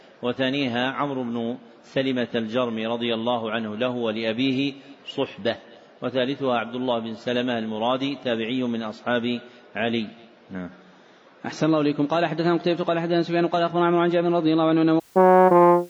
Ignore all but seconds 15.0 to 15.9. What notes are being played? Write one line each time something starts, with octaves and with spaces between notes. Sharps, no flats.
F#3
F3